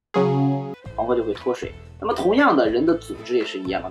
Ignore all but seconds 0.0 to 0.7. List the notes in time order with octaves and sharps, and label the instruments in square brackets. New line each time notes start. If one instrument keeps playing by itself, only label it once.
[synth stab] C#3 F#3 C#4 G#4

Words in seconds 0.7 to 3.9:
黄瓜就会脱水。那么同样的，人的组织也是一样的。